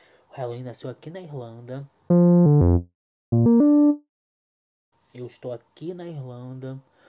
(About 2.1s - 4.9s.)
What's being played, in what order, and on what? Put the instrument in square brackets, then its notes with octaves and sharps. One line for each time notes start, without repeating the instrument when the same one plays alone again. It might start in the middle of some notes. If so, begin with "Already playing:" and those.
Already playing: [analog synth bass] F3
D3
F2
A#2
A#3
D4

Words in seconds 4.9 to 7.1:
Eu estou aqui na Irlanda.